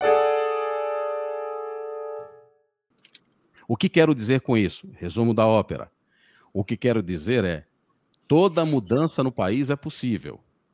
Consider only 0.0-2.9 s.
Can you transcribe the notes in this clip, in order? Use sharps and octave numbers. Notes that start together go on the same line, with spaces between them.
G#4 A4 D5 F#5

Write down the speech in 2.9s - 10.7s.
O que quero dizer com isso? Resumo da ópera. O que quero dizer é: toda mudança no país é possível,